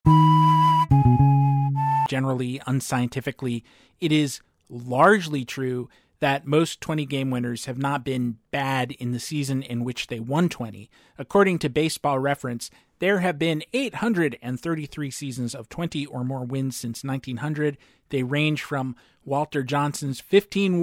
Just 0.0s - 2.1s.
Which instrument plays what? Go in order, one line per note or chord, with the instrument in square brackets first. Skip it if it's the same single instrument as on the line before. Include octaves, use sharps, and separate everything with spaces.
[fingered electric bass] D#3 [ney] B5
[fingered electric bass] C#3 [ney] G#5
[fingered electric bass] B2
C#3
[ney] A5